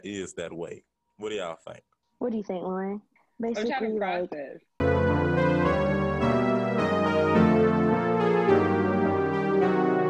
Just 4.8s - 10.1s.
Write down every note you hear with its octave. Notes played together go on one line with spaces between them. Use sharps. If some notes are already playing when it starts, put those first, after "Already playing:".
Already playing: F2 C#3 F3 A3 B4
F2 D3 F3
C5
D#2 D3 G3 C#5
B2 G3 A#3 E5
F#2 D#3 G#3 D#5
A#4
F2 D3 F3 A3 A4
A#2 F3 A#3
G#4
G2 D#3 F#3 A#3 G4
F#2 D#3 G3
G4
C3 D#3 F#3 F#4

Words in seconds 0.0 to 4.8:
is that way. What do y'all think? What do you think, Lauren? Basically, like,